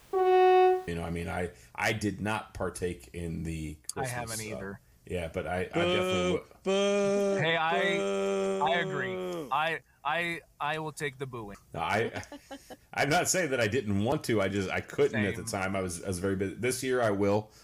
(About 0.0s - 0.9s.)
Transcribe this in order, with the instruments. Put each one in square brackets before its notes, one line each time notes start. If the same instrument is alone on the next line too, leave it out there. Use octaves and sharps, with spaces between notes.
[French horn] F#4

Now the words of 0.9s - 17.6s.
You know, I mean, I I did not partake in the. I Christmas, haven't uh, either. Yeah, but I, I definitely would. Boo, Hey, I boo. I agree. I I I will take the booing. No, I I'm not saying that I didn't want to. I just I couldn't at the time. I was I was very busy. This year I will.